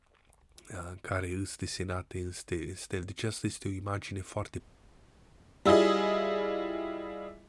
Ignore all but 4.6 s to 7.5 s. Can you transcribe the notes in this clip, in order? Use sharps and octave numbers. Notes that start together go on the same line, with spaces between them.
G3 E4 F4 G#4 D#5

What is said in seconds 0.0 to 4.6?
uh, care îs desenate în stele. Deci asta este o imagine foarte